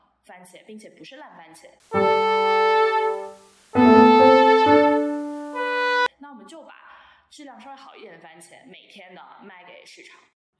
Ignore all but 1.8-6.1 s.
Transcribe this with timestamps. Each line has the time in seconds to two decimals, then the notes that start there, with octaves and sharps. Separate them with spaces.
1.94 G3 A4
3.75 B3 A4
3.85 A3
3.95 B3
4.20 C4
4.66 D4
5.56 B4